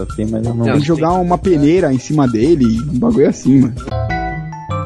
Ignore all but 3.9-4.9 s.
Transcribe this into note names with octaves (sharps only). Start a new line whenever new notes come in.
D#2 A2 C5 E5 F#5
A1 E3 E4 F#5 B6
D#3
A5
G2 D#3 C5 D6 E6